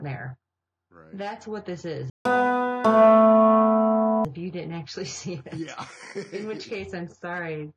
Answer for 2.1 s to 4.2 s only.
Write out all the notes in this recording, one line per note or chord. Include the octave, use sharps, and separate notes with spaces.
B3
A3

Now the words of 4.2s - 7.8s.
If you didn't actually see it, yeah. in which case I'm sorry